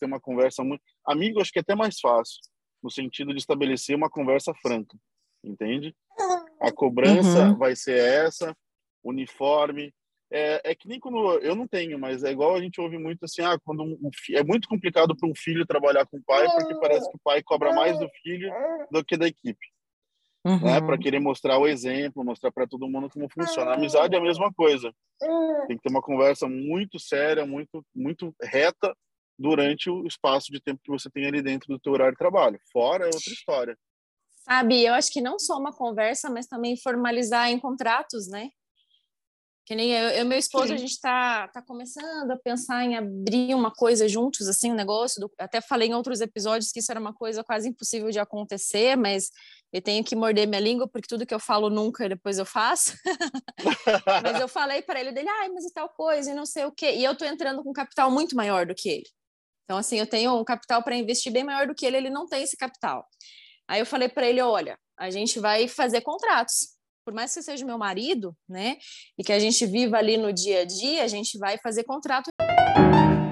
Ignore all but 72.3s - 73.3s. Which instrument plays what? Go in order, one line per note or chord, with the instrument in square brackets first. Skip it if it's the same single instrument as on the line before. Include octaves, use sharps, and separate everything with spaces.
[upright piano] E5
F5
F#5
G5
E1 D#2 D#3 F#3 G#5
A5
A#5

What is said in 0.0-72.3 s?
ter uma conversa muito. Amigo, acho que é até mais fácil, no sentido de estabelecer uma conversa franca, entende? A cobrança uhum. vai ser essa, uniforme. É, é que nem quando. Eu não tenho, mas é igual a gente ouve muito assim: ah, quando um, é muito complicado para um filho trabalhar com o pai, porque parece que o pai cobra mais do filho do que da equipe uhum. né? Para querer mostrar o exemplo, mostrar para todo mundo como funciona. A amizade é a mesma coisa. Tem que ter uma conversa muito séria, muito, muito reta durante o espaço de tempo que você tem ali dentro do teu horário de trabalho. Fora é outra história. Sabe, eu acho que não só uma conversa, mas também formalizar em contratos, né? Que nem eu e meu esposo, Sim. a gente está tá começando a pensar em abrir uma coisa juntos, assim, um negócio. Do, até falei em outros episódios que isso era uma coisa quase impossível de acontecer, mas eu tenho que morder minha língua, porque tudo que eu falo nunca, depois eu faço. mas eu falei para ele, dele, ai, mas e tal coisa, e não sei o quê. E eu tô entrando com capital muito maior do que ele. Então, assim, eu tenho um capital para investir bem maior do que ele, ele não tem esse capital. Aí eu falei para ele, olha, a gente vai fazer contratos por mais que seja meu marido, né, e que a gente viva ali no dia a dia, a gente vai fazer contrato